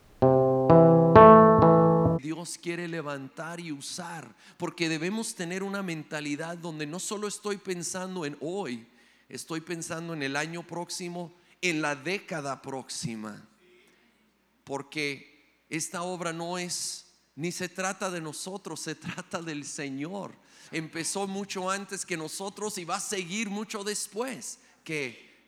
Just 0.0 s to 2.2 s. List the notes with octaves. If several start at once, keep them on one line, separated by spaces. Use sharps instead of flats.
C3
E3
A3
E3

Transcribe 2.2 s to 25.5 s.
Dios quiere levantar y usar, porque debemos tener una mentalidad donde no solo estoy pensando en hoy, estoy pensando en el año próximo, en la década próxima, porque esta obra no es, ni se trata de nosotros, se trata del Señor. Empezó mucho antes que nosotros y va a seguir mucho después que